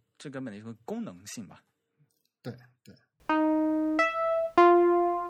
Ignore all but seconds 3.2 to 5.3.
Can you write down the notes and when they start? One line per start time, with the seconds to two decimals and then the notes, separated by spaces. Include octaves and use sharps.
3.29 D#4
3.99 E5
4.58 F4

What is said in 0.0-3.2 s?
最根本的一个功能性吧。对对。